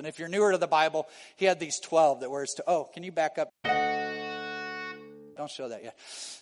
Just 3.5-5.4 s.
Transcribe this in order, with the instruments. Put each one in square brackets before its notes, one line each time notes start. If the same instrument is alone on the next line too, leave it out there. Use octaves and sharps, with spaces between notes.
[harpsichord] D2 [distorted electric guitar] F#4 [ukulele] D#5 F#5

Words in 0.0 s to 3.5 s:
And if you're newer to the Bible, he had these 12 that were his, to, oh, can you back up?